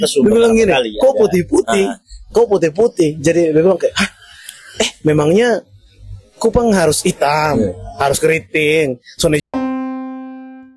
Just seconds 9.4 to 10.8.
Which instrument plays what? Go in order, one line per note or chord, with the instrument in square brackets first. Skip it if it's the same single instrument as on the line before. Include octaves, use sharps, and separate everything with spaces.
[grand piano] C4